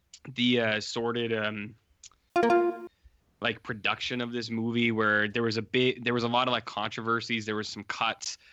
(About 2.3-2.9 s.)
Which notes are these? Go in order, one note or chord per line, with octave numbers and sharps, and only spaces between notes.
F4
A#3
F4